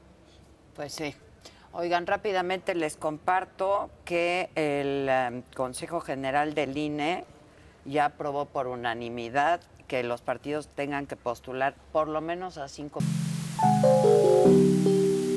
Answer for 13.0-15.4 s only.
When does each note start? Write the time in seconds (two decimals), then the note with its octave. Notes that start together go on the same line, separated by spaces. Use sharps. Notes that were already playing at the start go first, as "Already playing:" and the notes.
Already playing: C#3 E3 G#3
13.59 A5
13.63 C3 D#3 G#3 F#5 G#5
13.83 C5 D5
14.04 G#4 A#4
14.24 F#4 G#4
14.45 D3 F#3 B3 D#4 G4
14.86 G4